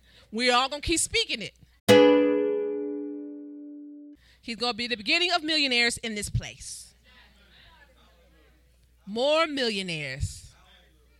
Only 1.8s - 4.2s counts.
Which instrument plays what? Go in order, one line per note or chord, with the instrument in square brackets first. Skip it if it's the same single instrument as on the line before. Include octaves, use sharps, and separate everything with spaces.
[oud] D4 G#4 B4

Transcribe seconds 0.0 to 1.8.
We're all to keep speaking it.